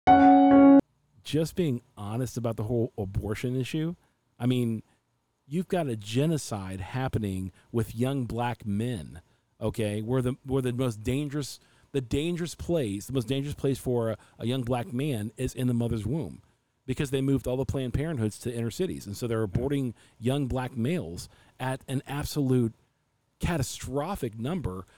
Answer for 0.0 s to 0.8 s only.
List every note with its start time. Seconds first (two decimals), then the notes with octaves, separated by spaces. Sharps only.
0.07 C#4 F#5
0.51 C#4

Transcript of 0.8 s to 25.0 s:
just being honest about the whole abortion issue. I mean, you've got a genocide happening with young black men. Okay, where the where the most dangerous the dangerous place, the most dangerous place for a, a young black man is in the mother's womb, because they moved all the Planned Parenthoods to inner cities, and so they're aborting young black males at an absolute catastrophic number.